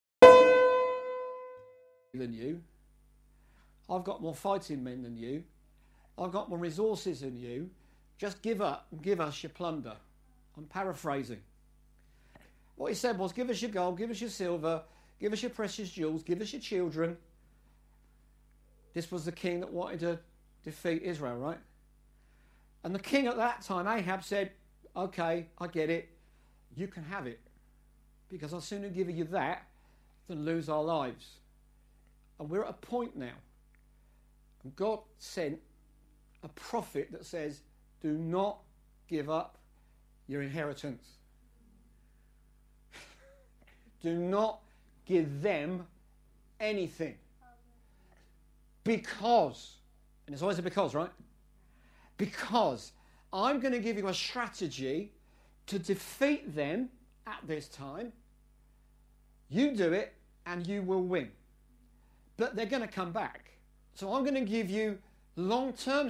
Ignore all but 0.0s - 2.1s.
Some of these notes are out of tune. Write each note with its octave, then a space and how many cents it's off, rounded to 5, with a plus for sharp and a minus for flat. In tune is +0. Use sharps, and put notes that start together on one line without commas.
B4 +40 E5 +0